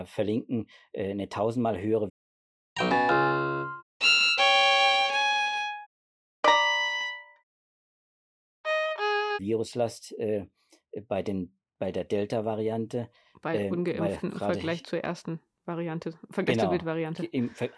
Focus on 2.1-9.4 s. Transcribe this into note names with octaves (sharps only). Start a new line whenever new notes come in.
B1 G5 A#5
B2 C#4 G#5 A6
C#2 C6 F6
E6 F6
C#5 G5
G#5
D5 A#5 B5
D#5
G#4